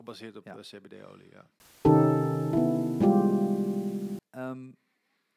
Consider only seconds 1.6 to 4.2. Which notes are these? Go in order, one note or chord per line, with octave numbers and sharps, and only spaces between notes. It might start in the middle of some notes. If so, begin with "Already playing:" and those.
C3 D#3 C#4 D#4 G4 A4
B3 E4
G3 G#3 F4 G4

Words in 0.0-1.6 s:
gebaseerd op Ja. eh, CBD-olie, ja.